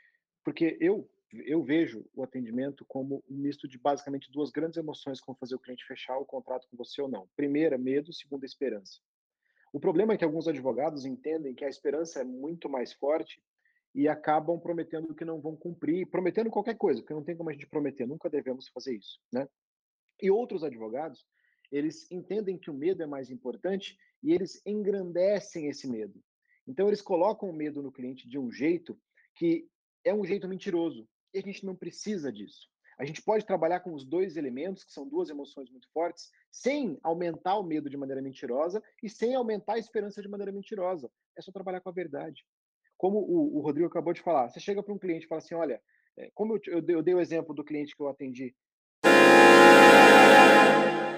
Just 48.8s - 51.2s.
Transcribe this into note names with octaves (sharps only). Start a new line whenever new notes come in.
D#3 G#3 A3 C4 C#4 F4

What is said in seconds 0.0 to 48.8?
Porque eu eu vejo o atendimento como um misto de basicamente duas grandes emoções vão fazer o cliente fechar o contrato com você ou não. Primeira, medo, segunda, esperança. O problema é que alguns advogados entendem que a esperança é muito mais forte e acabam prometendo que não vão cumprir, prometendo qualquer coisa, porque não tem como a gente prometer, nunca devemos fazer isso, né? E outros advogados, eles entendem que o medo é mais importante e eles engrandecem esse medo. Então eles colocam o medo no cliente de um jeito que é um jeito mentiroso, e a gente não precisa disso. A gente pode trabalhar com os dois elementos, que são duas emoções muito fortes, sem aumentar o medo de maneira mentirosa e sem aumentar a esperança de maneira mentirosa. É só trabalhar com a verdade como o, o Rodrigo acabou de falar, você chega para um cliente e fala assim, olha, é, como eu, eu, eu, dei o exemplo do cliente que eu atendi